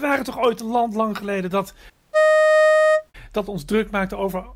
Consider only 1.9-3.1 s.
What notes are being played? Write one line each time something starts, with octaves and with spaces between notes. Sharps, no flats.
D#5